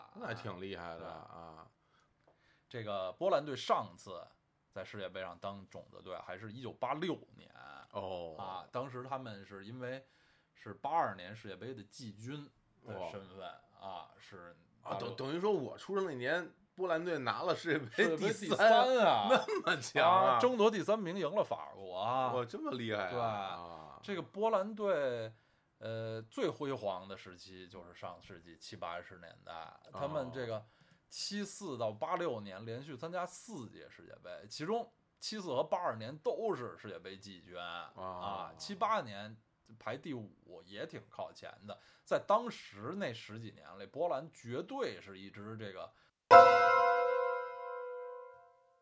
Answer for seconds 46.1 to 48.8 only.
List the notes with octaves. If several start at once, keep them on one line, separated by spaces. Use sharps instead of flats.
B4 C5 F5 E6